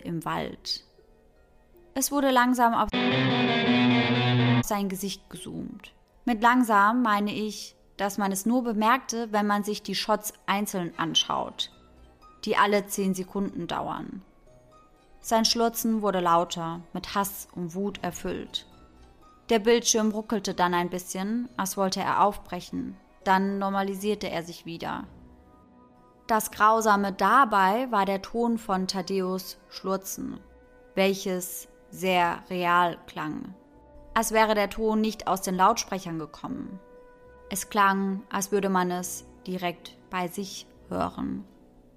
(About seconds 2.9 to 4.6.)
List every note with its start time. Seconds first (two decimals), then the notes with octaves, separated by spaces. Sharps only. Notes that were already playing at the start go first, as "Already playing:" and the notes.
2.93 G3 B3
3.11 C3 C4
3.30 A#3 B3
3.48 A#3
3.66 B2 B3
3.91 A#3
4.03 B2
4.15 B3
4.39 A#3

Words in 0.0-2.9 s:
im Wald. Es wurde langsam auf